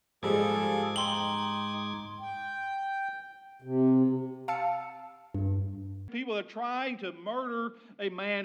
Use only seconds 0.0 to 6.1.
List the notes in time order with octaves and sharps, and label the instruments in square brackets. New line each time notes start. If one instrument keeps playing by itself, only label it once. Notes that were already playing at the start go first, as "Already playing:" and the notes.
[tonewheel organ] G#2 D6 G#6 [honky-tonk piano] F3 G3 G#3 [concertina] G#4 A4
[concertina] D#4 D#6 [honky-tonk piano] G5 F#7 [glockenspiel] C6 G7
[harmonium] G5
C3
[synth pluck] F5 A5 E6 C#7
G2